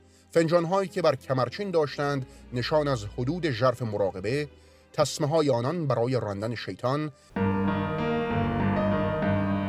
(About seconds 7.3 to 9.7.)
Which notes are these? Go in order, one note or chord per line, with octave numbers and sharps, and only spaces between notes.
G2 A#4
D#3
A#3
G1
G2
D#5
D#3
G2